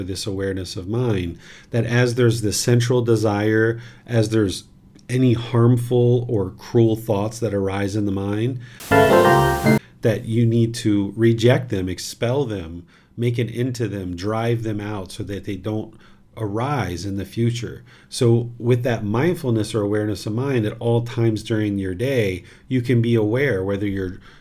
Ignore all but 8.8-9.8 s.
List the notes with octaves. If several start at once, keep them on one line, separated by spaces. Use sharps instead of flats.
G#1 C#3 A3 B4 F5 A5
G3 A#3 C4 F4 A4 C5
C#2 F4 G4 A#5 G6
C#2 A2 D#4 C7